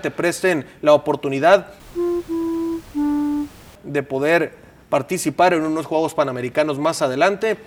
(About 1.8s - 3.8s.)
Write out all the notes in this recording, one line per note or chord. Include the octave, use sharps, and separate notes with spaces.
F4
E4
D4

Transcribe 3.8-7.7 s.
de poder participar en unos Juegos Panamericanos más adelante